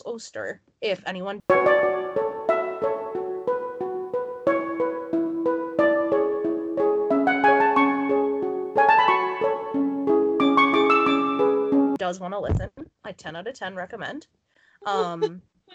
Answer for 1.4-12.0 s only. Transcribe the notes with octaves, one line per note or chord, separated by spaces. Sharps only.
F#4 B4 C#5
D5
F#4
A4 C#5
F#4 E5
A4 C#5
F#4
B4
F#4
B4
E4 C#5
B4
E4
B4
E4 D5
G#4 C#5
E4
G#4 C#5
C#4 E5
F#5
G#4 C#5 G#5
A5
C#4 C#6
G#4 C#5
F#4
A4 C#5 G#5
A5
B5
F#4 C#6
A4 C#5
C#4
E4 G#4
C#4 D6
C#6
E4 G#4 D6
E6
C#4 D6
G#4 B4
C#4